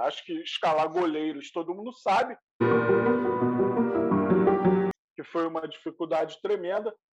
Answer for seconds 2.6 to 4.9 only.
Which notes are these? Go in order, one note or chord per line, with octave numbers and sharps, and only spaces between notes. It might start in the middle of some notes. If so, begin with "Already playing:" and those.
Already playing: A#2 G3 B3
A#2
G3
B3
F#4
B2
G3
A#3
E4
G2
F#3
G4
F#3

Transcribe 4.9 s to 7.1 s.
que foi uma dificuldade tremenda,